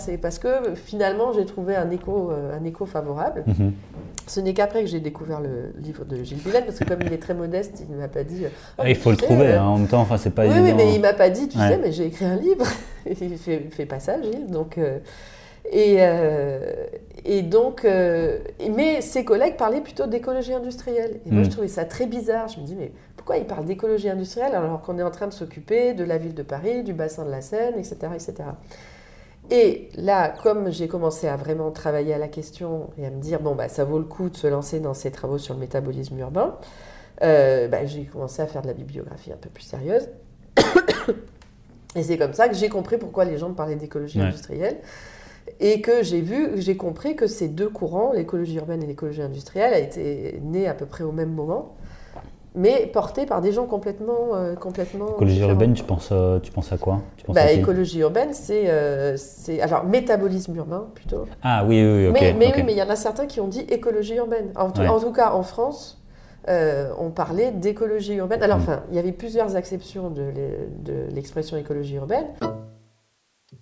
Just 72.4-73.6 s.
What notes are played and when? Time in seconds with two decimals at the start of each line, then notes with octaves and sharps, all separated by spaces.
72.42 A1 A2 E4 B5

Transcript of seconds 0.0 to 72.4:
C'est parce que finalement, j'ai trouvé un écho, euh, un écho favorable. Mhm. Ce n'est qu'après que j'ai découvert le livre de Gilles Villette, parce que comme il est très modeste, il ne m'a pas dit. Ah, il faut le trouver hein, en même temps, enfin, c'est pas oui, évident. Oui, mais il m'a pas dit, tu sais, mais j'ai écrit un livre. il fait, fait pas ça, Gilles. Donc. Et, euh, et donc, euh, mais ses collègues parlaient plutôt d'écologie industrielle. Et moi, je mm. trouvais ça très bizarre. Je me dis, mais pourquoi ils parlent d'écologie industrielle alors qu'on est en train de s'occuper de la ville de Paris, du bassin de la Seine, etc. etc. Et là, comme j'ai commencé à vraiment travailler à la question et à me dire, bon, bah, ça vaut le coup de se lancer dans ces travaux sur le métabolisme urbain, euh, bah, j'ai commencé à faire de la bibliographie un peu plus sérieuse. et c'est comme ça que j'ai compris pourquoi les gens parlaient d'écologie industrielle et que j'ai vu, j'ai compris que ces deux courants, l'écologie urbaine et l'écologie industrielle, a été nés à peu près au même moment, mais portés par des gens complètement, euh, complètement. Écologie urbaine, tu penses, euh, tu penses à quoi? Tu penses bah, Écologie urbaine, euh, c'est, alors métabolisme urbain plutôt. Ah oui, oui, ok. Mais, mais oui, mais il y en a certains qui ont dit écologie urbaine. En, en tout cas, en France, euh, on parlait d'écologie urbaine. Alors, mm. enfin, il y avait plusieurs acceptions de l'expression écologie urbaine.